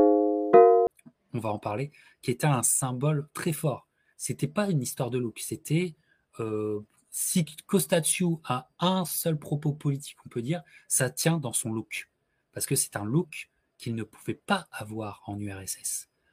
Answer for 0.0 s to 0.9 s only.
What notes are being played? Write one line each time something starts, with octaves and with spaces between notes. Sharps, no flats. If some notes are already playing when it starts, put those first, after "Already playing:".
Already playing: D#4 G#4 C5 F5
F#4 A#4 F5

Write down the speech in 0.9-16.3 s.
on va en parler, qui était un symbole très fort. C'était pas une histoire de look, c'était euh, si Costatio a un seul propos politique, on peut dire, ça tient dans son look. Parce que c'est un look qu'il ne pouvait pas avoir en URSS.